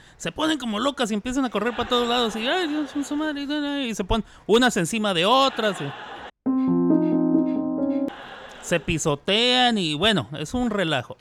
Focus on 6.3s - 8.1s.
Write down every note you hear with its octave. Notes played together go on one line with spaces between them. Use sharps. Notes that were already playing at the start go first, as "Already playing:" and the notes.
C4
F3
D#4
C4
D#4
C4
C#4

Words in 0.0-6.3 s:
se ponen como locas y empiezan a correr para todos lados y, y se ponen unas encima de otras,